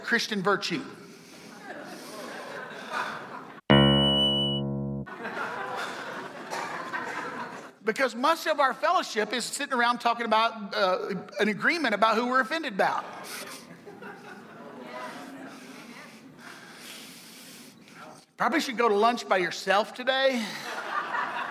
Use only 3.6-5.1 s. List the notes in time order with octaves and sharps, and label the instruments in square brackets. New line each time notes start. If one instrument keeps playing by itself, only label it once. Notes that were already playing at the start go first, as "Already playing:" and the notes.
[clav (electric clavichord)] C#2 [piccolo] F#7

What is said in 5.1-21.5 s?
because much of our fellowship is sitting around talking about uh, an agreement about who we're offended about. Probably should go to lunch by yourself today.